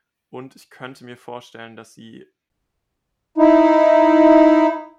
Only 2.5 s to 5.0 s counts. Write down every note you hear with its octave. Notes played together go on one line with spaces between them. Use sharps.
D#4 E4